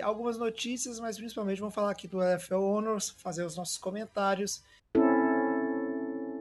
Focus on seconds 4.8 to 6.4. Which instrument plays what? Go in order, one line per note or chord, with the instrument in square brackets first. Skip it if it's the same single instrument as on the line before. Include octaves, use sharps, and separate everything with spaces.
[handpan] C4 C#4 E4 A4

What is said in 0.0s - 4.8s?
algumas notícias, mas principalmente vamos falar aqui do NFL Honors, fazer os nossos comentários